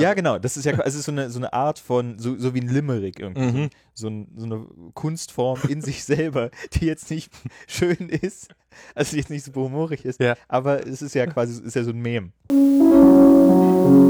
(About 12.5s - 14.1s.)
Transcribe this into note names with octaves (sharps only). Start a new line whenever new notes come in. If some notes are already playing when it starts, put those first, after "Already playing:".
Already playing: C#4
E4
C#4
F#3
F#3
C#3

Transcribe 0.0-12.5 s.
Ja, genau, das ist ja, es ist so eine, so eine Art von, so, so wie ein Limerick irgendwie, Mhm. so, ein, so eine Kunstform in sich selber, die jetzt nicht schön ist, also die jetzt nicht super humorig ist, Ja. aber es ist ja quasi, ist ja so ein Mem.